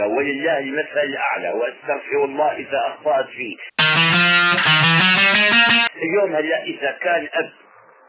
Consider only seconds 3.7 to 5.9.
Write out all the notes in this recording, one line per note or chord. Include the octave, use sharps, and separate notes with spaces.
D#3
E3
F3
D#3
E3
F#3
G3
G#3
A#3
A#3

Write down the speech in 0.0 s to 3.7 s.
ولله المثل الأعلى وأستغفر الله إذا أخطأت فيه.